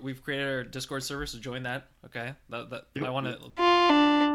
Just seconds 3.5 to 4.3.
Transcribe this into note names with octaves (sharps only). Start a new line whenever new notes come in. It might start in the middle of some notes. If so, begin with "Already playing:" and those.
F4
D4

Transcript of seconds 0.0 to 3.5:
we've created our Discord server, so join that. Okay, that, that I want to